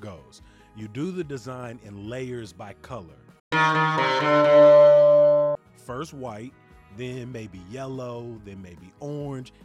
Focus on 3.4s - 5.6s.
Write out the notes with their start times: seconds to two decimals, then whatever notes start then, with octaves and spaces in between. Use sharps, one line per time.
3.52 D#3
3.75 D#3
3.98 C3
4.20 D3
4.44 D3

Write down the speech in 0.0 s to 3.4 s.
goes. You do the design in layers by color.